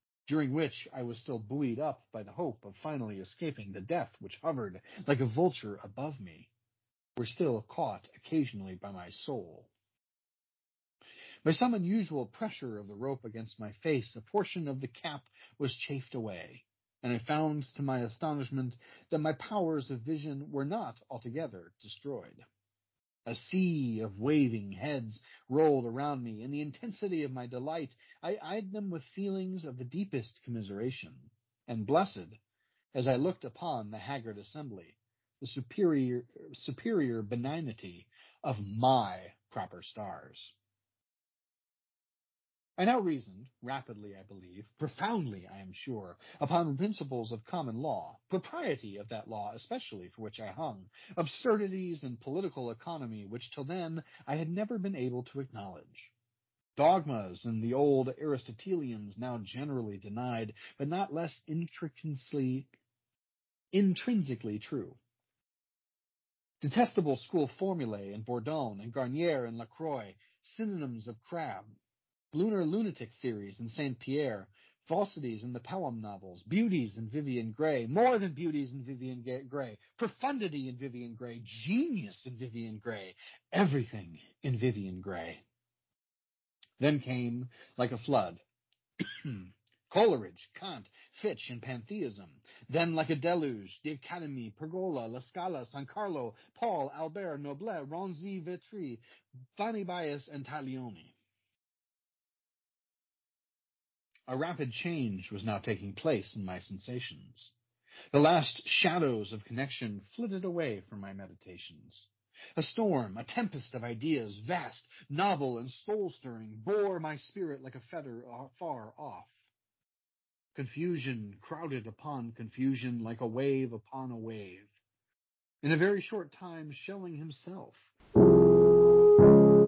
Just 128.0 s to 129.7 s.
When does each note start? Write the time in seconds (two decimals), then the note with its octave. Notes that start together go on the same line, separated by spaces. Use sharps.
128.15 C2 C3 F3 G#4
129.18 C#3 F3 G#3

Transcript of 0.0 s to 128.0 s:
during which I was still buoyed up by the hope of finally escaping the death which hovered like a vulture above me, were still caught occasionally by my soul. By some unusual pressure of the rope against my face, a portion of the cap was chafed away, and I found to my astonishment that my powers of vision were not altogether destroyed. A sea of waving heads rolled around me. And in the intensity of my delight, I eyed them with feelings of the deepest commiseration, and blessed, as I looked upon the haggard assembly, the superior, superior benignity of my proper stars. I now reasoned, rapidly I believe, profoundly I am sure, upon principles of common law, propriety of that law especially for which I hung, absurdities and political economy which till then I had never been able to acknowledge. Dogmas and the old Aristotelians now generally denied, but not less intrinsically, intrinsically true. Detestable school formulae in Bourdon and Garnier and Lacroix, synonyms of Crabbe, lunar lunatic theories in Saint Pierre, falsities in the Pelham novels, beauties in Vivian Grey, more than beauties in Vivian Grey, profundity in Vivian Grey, genius in Vivian Grey, everything in Vivian Grey. Then came, like a flood, Coleridge, Kant, Fichte, and pantheism. Then, like a deluge, the Academy, Pergola, La Scala, San Carlo, Paul, Albert, Noblet, Rienzi, Vitry, Fanny Bias, and Taglioni. A rapid change was now taking place in my sensations. The last shadows of connection flitted away from my meditations. A storm, a tempest of ideas, vast, novel, and soul-stirring, bore my spirit like a feather uh, far off. Confusion crowded upon confusion like a wave upon a wave. In a very short time, Schelling himself